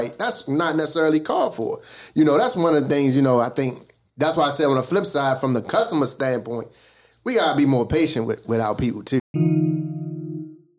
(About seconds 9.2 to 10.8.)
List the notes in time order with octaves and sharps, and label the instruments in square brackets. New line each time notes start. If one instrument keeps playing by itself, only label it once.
[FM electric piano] D3 E3 D#4 F4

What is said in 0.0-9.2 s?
like, that's not necessarily called for. You know, that's one of the things, you know, I think that's why I said on the flip side, from the customer standpoint, we gotta be more patient with, with our people too.